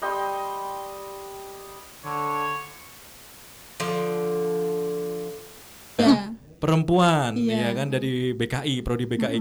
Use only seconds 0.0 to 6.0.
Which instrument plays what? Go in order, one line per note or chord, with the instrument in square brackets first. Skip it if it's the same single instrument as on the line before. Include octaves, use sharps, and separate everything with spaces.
[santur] G3 D#5 G5 C6
[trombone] D3 [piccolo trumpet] C#5
[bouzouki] D3 F3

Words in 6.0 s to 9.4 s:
Iya. Perempuan ya Iya. kan dari BKI, prodi BKI.